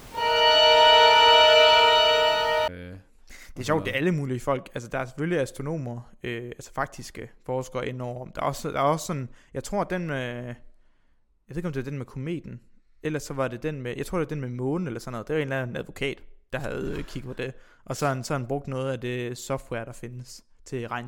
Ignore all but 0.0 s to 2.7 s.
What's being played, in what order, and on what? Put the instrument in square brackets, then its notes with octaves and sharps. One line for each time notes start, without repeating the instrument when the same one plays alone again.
[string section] A4 A#4 D#5 E5 F#6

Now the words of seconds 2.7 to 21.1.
Øh, det er sjovt, det er alle mulige folk. Altså, der er selvfølgelig astronomer, øh, altså faktiske forskere indover. Der er også, der er også sådan, jeg tror, at den med, jeg ved ikke, om det er den med kometen, ellers så var det den med, jeg tror, det er den med månen eller sådan noget. Det var en eller anden advokat, der havde kigget på det. Og så har han, så han brugt noget af det software, der findes til regne